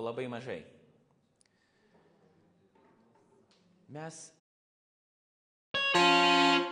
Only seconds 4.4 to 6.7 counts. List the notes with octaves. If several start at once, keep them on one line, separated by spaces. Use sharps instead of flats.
C#5
F3 C#4 C#5